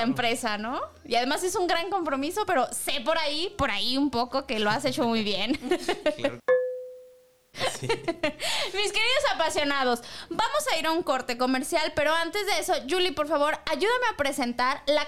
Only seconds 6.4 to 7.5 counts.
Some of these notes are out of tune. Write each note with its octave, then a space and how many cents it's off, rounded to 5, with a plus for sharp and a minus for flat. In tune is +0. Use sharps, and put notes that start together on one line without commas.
B4 +40